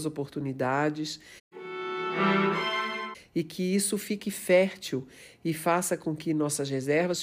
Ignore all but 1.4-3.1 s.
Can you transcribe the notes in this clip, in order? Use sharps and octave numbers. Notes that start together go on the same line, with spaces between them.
F#4 A4
E3 G3
A3 C6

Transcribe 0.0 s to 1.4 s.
oportunidades